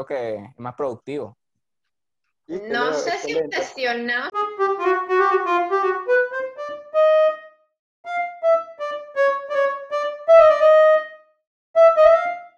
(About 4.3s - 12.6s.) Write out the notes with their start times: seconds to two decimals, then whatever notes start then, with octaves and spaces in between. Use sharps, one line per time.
4.34 G#4
4.59 G4
4.79 F4
4.83 F#4
5.08 F#4
5.19 G4
5.30 F#4
5.45 F4
5.71 G4
5.82 F#4
6.08 B4
6.32 C5
6.57 D5
6.94 D#5
8.05 F5
8.43 E5
8.79 D5
9.16 C#5
9.49 D5
9.54 C#5
9.91 D5
10.28 E5
10.38 D#5
10.49 D5
10.60 D#5
11.76 E5
11.97 D#5
12.05 E5
12.14 F5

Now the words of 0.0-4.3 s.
que es más productivo. ¿Viste, No sé si obsesionado